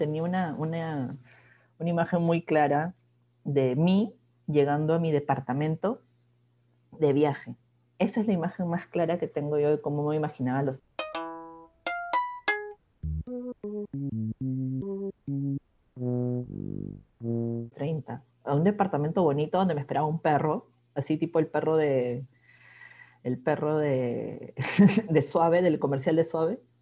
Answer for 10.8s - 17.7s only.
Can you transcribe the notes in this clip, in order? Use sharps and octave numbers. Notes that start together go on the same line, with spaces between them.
D#5
E3
F5
B5
G#4
D#2
B3
G#3
C#3
A2
C3
G3
C#3
B2
G1
A#2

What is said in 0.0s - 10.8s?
Tenía una, una, una imagen muy clara de mí llegando a mi departamento de viaje. Esa es la imagen más clara que tengo yo de cómo me imaginaba a los